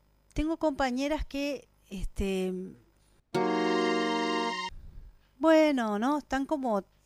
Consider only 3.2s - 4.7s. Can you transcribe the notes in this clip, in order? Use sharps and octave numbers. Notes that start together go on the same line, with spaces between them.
F#3 A#3 D#4 F#4 G4 A#5 C6